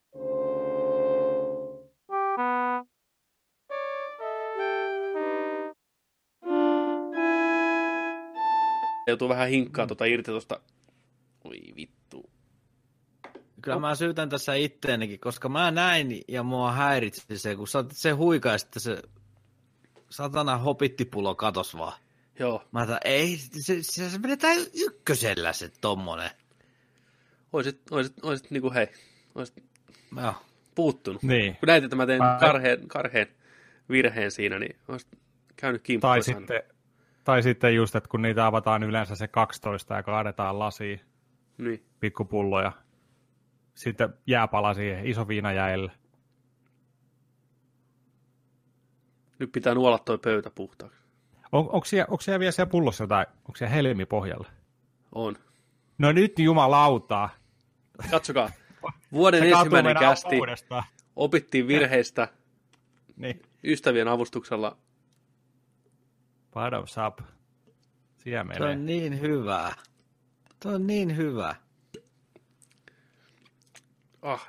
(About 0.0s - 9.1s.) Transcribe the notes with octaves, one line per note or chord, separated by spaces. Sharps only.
D2 C#3 C5
G4
B3
C#5 D5
A4 D#5 E5
G4 E5 G5
D4 D#4 B4
D4 F4
E4 G#5
A5